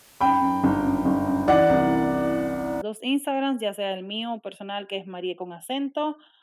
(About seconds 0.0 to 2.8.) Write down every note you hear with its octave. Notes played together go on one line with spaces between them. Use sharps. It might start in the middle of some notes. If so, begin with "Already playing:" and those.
F#2 G5 B5
F#2
G1
F#2
G1
F#2
E3 D5 F#5
C2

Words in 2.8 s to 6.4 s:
dos Instagrams, ya sea el mío personal que es María con acento